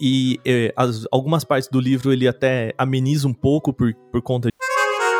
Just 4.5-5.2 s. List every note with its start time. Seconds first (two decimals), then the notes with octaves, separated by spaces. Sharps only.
4.61 C5
4.69 C#5
4.76 G#4 C5
4.90 G#4
4.99 F#4 A#4